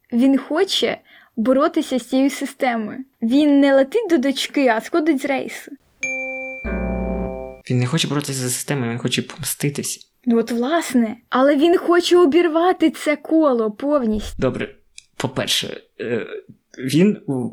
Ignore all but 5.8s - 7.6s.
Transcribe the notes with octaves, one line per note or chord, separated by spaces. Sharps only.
C4 D7
A#1 C3 F#3 G3 A3